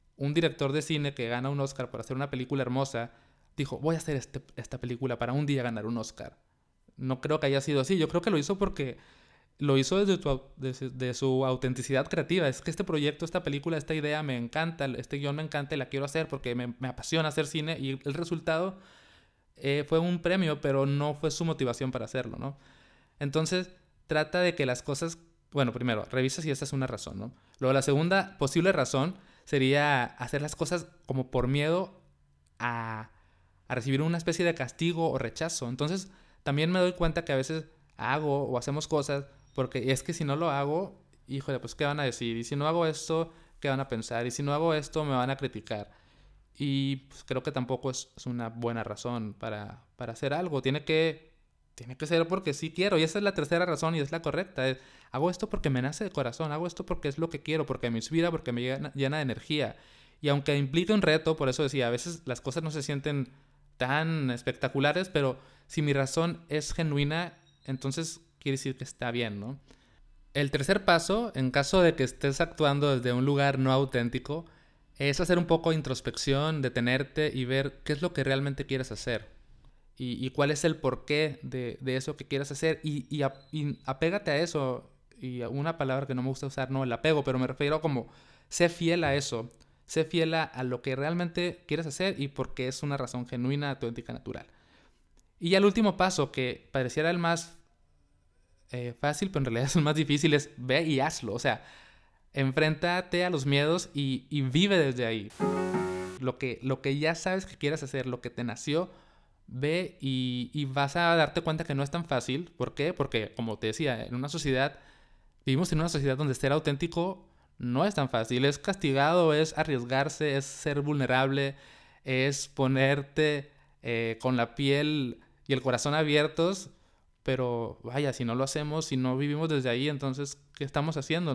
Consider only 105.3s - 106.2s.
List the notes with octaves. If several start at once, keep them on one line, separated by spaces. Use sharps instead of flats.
F#2 F#3 C#4 G#4
G#4
F#4
F#2 F#3 C#4